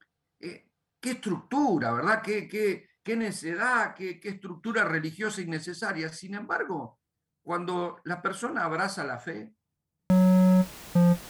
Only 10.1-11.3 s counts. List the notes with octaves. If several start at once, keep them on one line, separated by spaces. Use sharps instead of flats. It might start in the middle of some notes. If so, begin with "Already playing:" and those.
Already playing: F#3
F3